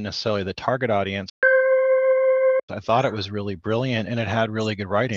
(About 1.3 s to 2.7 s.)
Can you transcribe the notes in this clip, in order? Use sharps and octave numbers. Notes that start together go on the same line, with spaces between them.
C5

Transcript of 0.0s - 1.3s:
necessarily the target audience.